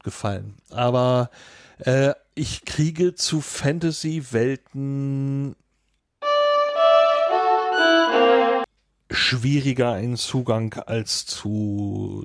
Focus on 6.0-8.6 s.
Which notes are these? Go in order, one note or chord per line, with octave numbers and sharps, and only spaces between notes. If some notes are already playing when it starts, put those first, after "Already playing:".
D5
D5 E5
F#4 A4
E4 F#6
A#3 C4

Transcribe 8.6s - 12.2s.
schwieriger einen Zugang als zu